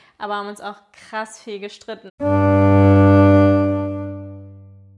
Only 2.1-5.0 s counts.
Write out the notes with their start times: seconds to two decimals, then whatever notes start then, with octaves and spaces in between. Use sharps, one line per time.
2.23 G2 D4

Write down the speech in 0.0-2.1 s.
aber haben uns auch krass viel gestritten.